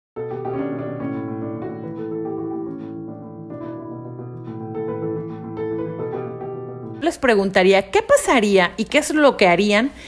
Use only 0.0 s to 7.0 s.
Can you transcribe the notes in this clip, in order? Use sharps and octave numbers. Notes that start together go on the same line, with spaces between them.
B2 A4
B2 G4
B2 G4
C#4
B2 D4
B2
D4
B2
A2 C#4
A2
A2
A2 D4
A2
F#4
A2
E3 B4
A2 A4
E3 A4
A2 G4
E3 F#4
A2 G4
E3 C#4
A2
E3
A2 D4
A2
E3
B2 D4
B2 E4
D4
B2 E4
B2
B2
B2
E3
A2
A2
A2 A4
A2 B4
E3 A4
E3
A2
A2
E3 A4
E3
B4
E3
B2 A4
B2 G4
B2
B2 G4
B2
B2
A2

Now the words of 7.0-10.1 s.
les preguntaría, ¿qué pasaría y qué es lo que harían